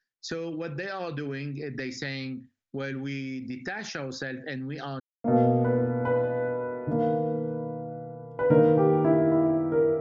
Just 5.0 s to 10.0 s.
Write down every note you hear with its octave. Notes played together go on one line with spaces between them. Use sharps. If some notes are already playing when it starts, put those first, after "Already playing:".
B2 A#3
B4
B4
D#3 A#3
B4
D#3 A#3 A#4
G4
E4
E4
A#4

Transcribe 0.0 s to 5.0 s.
So what they are doing is they saying, well, we detach ourselves and we are